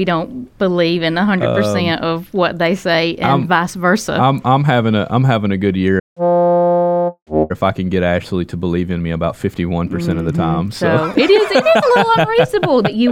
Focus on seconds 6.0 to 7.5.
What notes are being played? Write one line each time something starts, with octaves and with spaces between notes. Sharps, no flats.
F3
D#2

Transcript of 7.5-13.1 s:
if I can get Ashley to believe in me about 51% of the time. Mm-hmm. So it is it is a little unreasonable that you